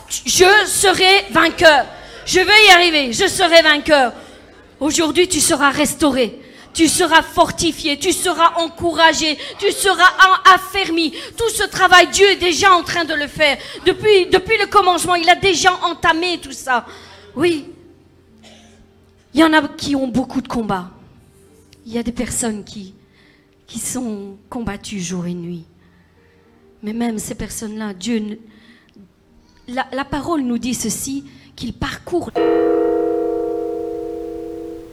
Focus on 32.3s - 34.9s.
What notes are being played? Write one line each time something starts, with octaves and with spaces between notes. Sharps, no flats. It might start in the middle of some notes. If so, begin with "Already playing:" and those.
E4 G#4 A#4 B4 F5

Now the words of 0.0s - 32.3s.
Je serai vainqueur. Je vais y arriver. Je serai vainqueur. Aujourd'hui, tu seras restauré. Tu seras fortifié, tu seras encouragé, tu seras affermi. Tout ce travail, Dieu est déjà en train de le faire. Depuis, depuis le commencement, il a déjà entamé tout ça. Oui. Il y en a qui ont beaucoup de combats. Il y a des personnes qui, qui sont combattues jour et nuit. Mais même ces personnes-là, Dieu, la, parole nous dit ceci, qu'il parcourt